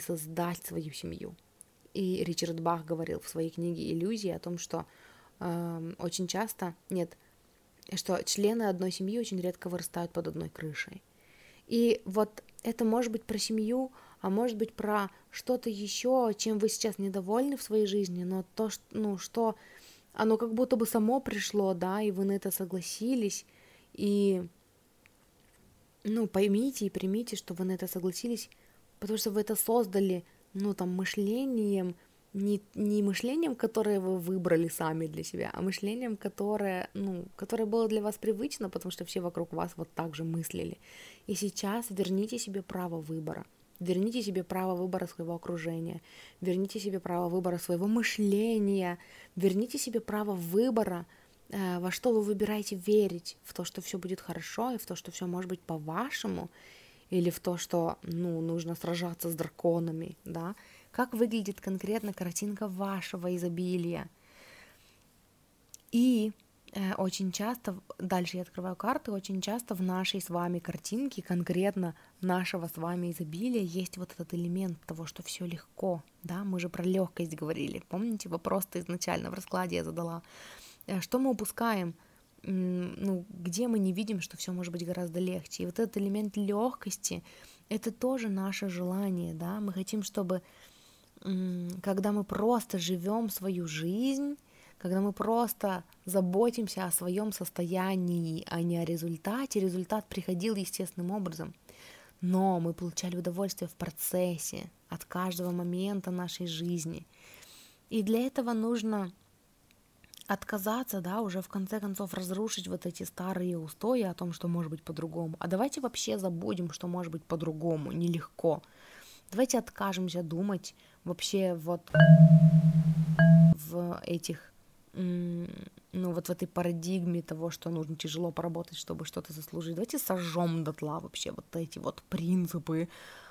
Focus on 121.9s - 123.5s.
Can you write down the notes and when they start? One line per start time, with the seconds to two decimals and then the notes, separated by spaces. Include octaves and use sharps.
121.95 D#3
122.00 E3
123.19 E3